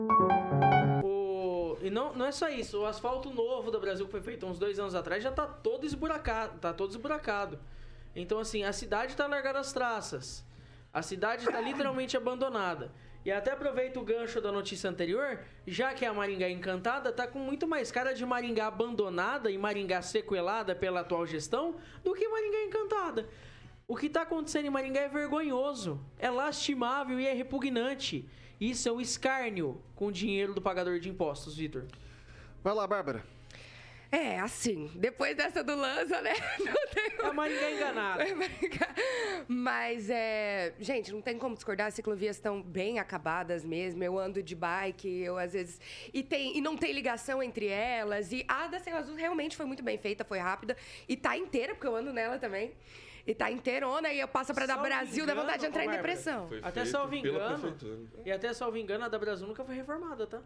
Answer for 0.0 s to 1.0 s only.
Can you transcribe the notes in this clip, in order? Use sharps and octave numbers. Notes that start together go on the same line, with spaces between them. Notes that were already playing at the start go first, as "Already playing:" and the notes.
Already playing: A3
C#6
F#3
G5
C#3
G5
F#5
C#3